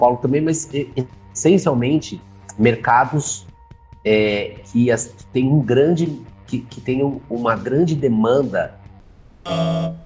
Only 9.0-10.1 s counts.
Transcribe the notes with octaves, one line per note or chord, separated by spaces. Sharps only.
F#2 E3 F3